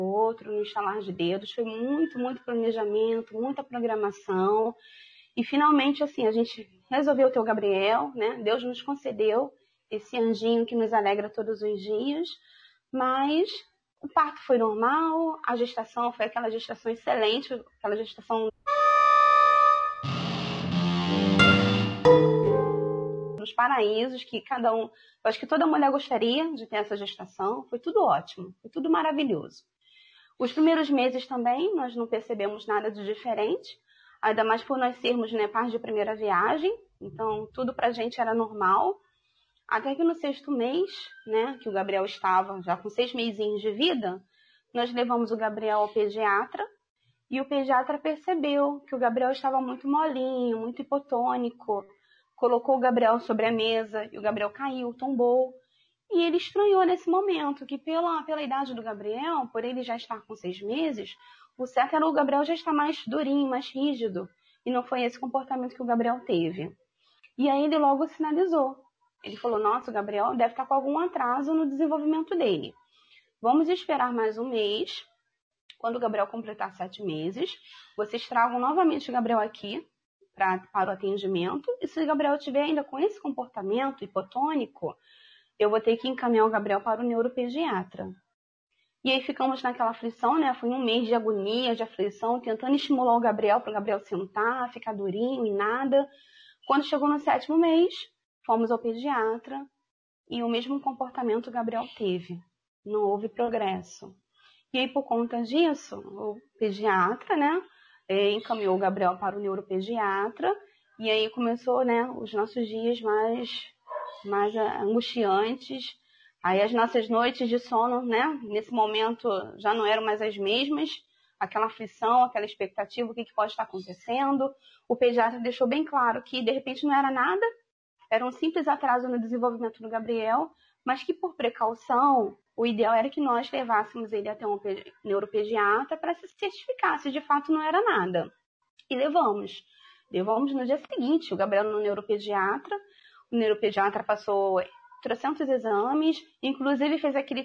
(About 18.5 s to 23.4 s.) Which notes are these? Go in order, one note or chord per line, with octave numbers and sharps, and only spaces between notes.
D5 D6 D#6
F2 C#3
F2
G2
A2 G3 F5
D#3 A4 B4
G4 G#4 C5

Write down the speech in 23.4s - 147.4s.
dos paraísos, que cada um, eu acho que toda mulher gostaria de ter essa gestação, foi tudo ótimo, foi tudo maravilhoso. Os primeiros meses também nós não percebemos nada de diferente, ainda mais por nós sermos né, de primeira viagem, então tudo pra gente era normal. Até que no sexto mês, né, que o Gabriel estava já com seis meses de vida, nós levamos o Gabriel ao pediatra e o pediatra percebeu que o Gabriel estava muito molinho, muito hipotônico, colocou o Gabriel sobre a mesa e o Gabriel caiu, tombou. E ele estranhou nesse momento que, pela, pela idade do Gabriel, por ele já estar com seis meses, o certo era o Gabriel já estar mais durinho, mais rígido. E não foi esse comportamento que o Gabriel teve. E aí ele logo sinalizou. Ele falou: Nossa, o Gabriel deve estar com algum atraso no desenvolvimento dele. Vamos esperar mais um mês quando o Gabriel completar sete meses, vocês tragam novamente o Gabriel aqui pra, para o atendimento. E se o Gabriel estiver ainda com esse comportamento hipotônico, eu vou ter que encaminhar o Gabriel para o neuropediatra. E aí ficamos naquela aflição, né? Foi um mês de agonia, de aflição, tentando estimular o Gabriel para o Gabriel sentar, ficar durinho e nada. Quando chegou no sétimo mês, fomos ao pediatra e o mesmo comportamento o Gabriel teve. Não houve progresso. E aí, por conta disso, o pediatra, né, é, encaminhou o Gabriel para o neuropediatra e aí começou, né, os nossos dias mais, mais angustiantes. Aí as nossas noites de sono, né, nesse momento já não eram mais as mesmas, aquela aflição, aquela expectativa, o que, que pode estar acontecendo. O pediatra deixou bem claro que de repente não era nada, era um simples atraso no desenvolvimento do Gabriel, mas que por precaução, o ideal era que nós levássemos ele até um neuropediatra para se certificar se de fato não era nada. E levamos. Levamos no dia seguinte o Gabriel no neuropediatra. O neuropediatra passou 300 exames, inclusive fez aquele